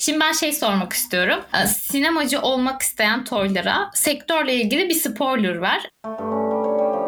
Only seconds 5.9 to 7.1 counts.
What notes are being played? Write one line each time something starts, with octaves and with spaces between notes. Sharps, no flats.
A3
G2
C#4
G3
C#5
G3
F3